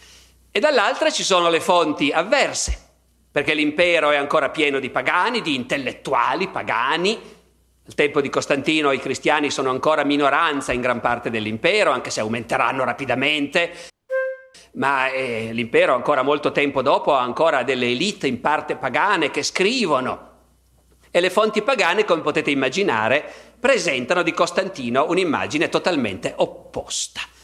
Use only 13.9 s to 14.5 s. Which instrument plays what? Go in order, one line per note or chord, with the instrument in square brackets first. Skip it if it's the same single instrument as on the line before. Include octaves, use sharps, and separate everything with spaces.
[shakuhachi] C5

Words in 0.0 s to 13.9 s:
e dall'altra ci sono le fonti avverse, perché l'impero è ancora pieno di pagani, di intellettuali pagani. Al tempo di Costantino i cristiani sono ancora minoranza in gran parte dell'impero, anche se aumenteranno rapidamente,